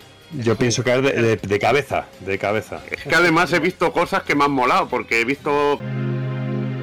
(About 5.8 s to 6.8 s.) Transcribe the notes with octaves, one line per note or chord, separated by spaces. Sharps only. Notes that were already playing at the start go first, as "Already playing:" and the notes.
Already playing: C3 G#3 C4 F4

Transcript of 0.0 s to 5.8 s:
Yo pienso caer de, de- de cabeza, de cabeza. Es que además he visto cosas que me han molado, porque he visto